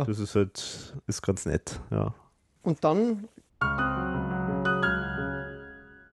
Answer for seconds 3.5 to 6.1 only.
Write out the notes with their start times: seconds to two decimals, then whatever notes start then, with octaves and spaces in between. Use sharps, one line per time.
3.61 C#2 C#6 F6
3.78 C4 D#6 F#6
3.96 F#3
4.14 C#2
4.30 F#3
4.48 C#3
4.65 F#3 D#6 F#6
4.83 C#2 F6 G#6
5.01 F#3
5.18 C#3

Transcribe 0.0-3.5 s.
Das ist halt, ist ganz nett, ja. Und dann